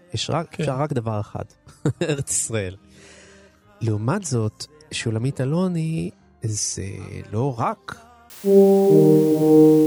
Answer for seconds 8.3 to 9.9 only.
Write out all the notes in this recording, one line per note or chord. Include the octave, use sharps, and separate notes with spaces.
G3
D#3
D#3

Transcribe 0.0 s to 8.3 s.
יש רק, כן. אפשר רק דבר אחד, ארץ ישראל. לעומת זאת, שולמית אלוני זה לא רק